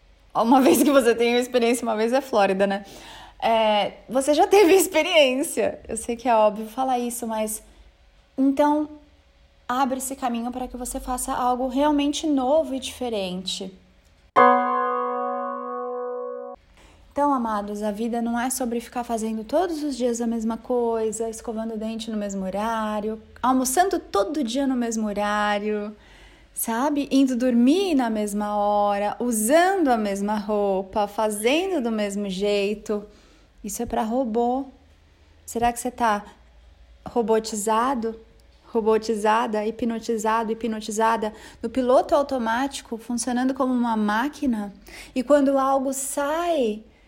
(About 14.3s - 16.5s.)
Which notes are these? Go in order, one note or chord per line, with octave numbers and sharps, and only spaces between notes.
B3 C#5 C6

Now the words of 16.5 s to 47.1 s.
Então, amados, a vida não é sobre ficar fazendo todos os dias a mesma coisa, escovando o dente no mesmo horário, almoçando todo dia no mesmo horário sabe? Indo dormir na mesma hora, usando a mesma roupa, fazendo do mesmo jeito. Isso é para robô. Será que você está robotizado? Robotizada, hipnotizado, hipnotizada no piloto automático, funcionando como uma máquina? E quando algo sai